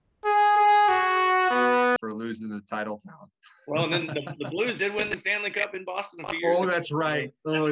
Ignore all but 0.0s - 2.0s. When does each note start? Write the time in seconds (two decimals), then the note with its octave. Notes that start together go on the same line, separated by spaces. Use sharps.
0.25 G#4
0.57 G#4
0.89 F#4
1.51 B3